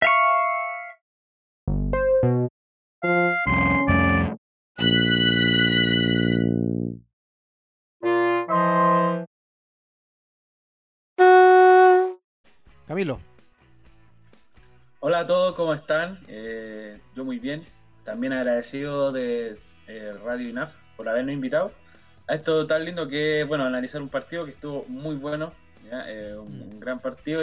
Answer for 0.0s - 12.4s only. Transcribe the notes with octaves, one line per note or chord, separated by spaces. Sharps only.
E5 F5 C#6
G1
C5
B2
F3 F5
C2 F2 C#4 C6
C2 F2 A3 D5
A#1 F#6 B6
A#2 F4
E3 F3 C5 D#5 C6
F#4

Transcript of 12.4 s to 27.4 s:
Camilo. Hola a todos, ¿cómo están? Eh, yo muy bien. También agradecido de eh, Radio INAF por habernos invitado a esto tan lindo que bueno, analizar un partido que estuvo muy bueno, eh, un, un, gran partido